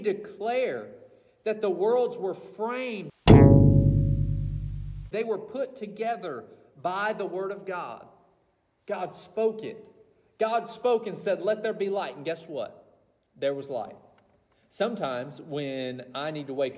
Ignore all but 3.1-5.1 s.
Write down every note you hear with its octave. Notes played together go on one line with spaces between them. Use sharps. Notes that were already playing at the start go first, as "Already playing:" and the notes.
G1 A2 C#3